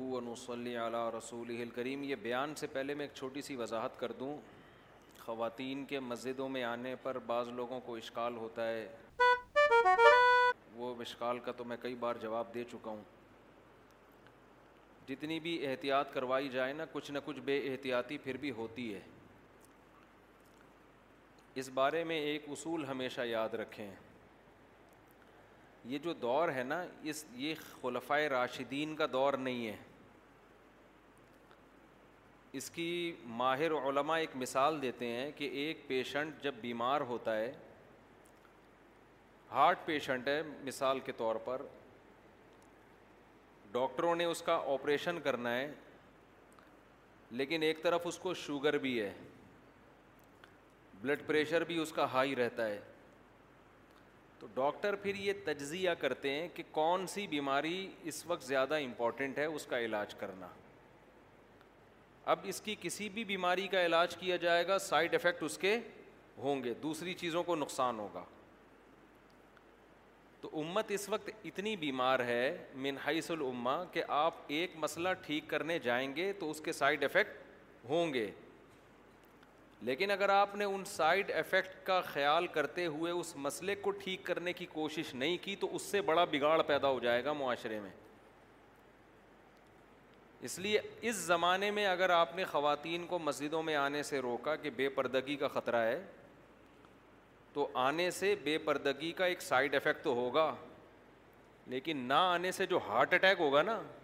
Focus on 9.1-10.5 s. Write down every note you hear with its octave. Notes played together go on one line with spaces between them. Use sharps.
B4
D5
A#4
F#4
A#4
D5
B4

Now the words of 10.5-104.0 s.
وہ مشکال کا تو میں کئی بار جواب دے چکا ہوں جتنی بھی احتیاط کروائی جائے نا کچھ نہ کچھ بے احتیاطی پھر بھی ہوتی ہے اس بارے میں ایک اصول ہمیشہ یاد رکھیں یہ جو دور ہے نا اس یہ خلفۂ راشدین کا دور نہیں ہے اس کی ماہر علماء ایک مثال دیتے ہیں کہ ایک پیشنٹ جب بیمار ہوتا ہے ہارٹ پیشنٹ ہے مثال کے طور پر ڈاکٹروں نے اس کا آپریشن کرنا ہے لیکن ایک طرف اس کو شوگر بھی ہے بلڈ پریشر بھی اس کا ہائی رہتا ہے تو ڈاکٹر پھر یہ تجزیہ کرتے ہیں کہ کون سی بیماری اس وقت زیادہ امپورٹنٹ ہے اس کا علاج کرنا اب اس کی کسی بھی بیماری کا علاج کیا جائے گا سائڈ افیکٹ اس کے ہوں گے دوسری چیزوں کو نقصان ہوگا تو امت اس وقت اتنی بیمار ہے منحص العماں کہ آپ ایک مسئلہ ٹھیک کرنے جائیں گے تو اس کے سائڈ افیکٹ ہوں گے لیکن اگر آپ نے ان سائڈ افیکٹ کا خیال کرتے ہوئے اس مسئلے کو ٹھیک کرنے کی کوشش نہیں کی تو اس سے بڑا بگاڑ پیدا ہو جائے گا معاشرے میں اس لیے اس زمانے میں اگر آپ نے خواتین کو مسجدوں میں آنے سے روکا کہ بے پردگی کا خطرہ ہے تو آنے سے بے پردگی کا ایک سائڈ افیکٹ تو ہوگا لیکن نہ آنے سے جو ہارٹ اٹیک ہوگا نا